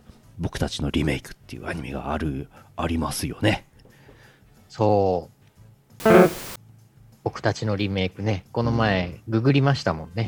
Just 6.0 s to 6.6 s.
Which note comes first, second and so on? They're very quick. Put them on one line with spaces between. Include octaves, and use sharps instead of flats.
A3 F3 F#3